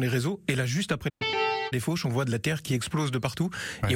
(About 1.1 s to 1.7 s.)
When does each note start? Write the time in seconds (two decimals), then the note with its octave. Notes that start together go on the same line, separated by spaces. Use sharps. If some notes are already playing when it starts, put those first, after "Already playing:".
1.22 A4
1.33 G4 A4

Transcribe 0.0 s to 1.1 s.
les réseaux. Et là, juste après